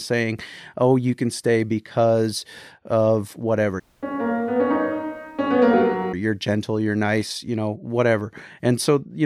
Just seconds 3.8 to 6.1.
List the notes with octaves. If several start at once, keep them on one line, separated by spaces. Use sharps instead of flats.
C#4
A#3
B3
C#4
D#4
C#4
B3
A#3
F#3